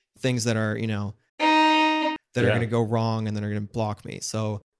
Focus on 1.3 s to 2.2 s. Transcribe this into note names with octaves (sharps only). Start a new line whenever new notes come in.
D#4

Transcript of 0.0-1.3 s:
things that are, you know,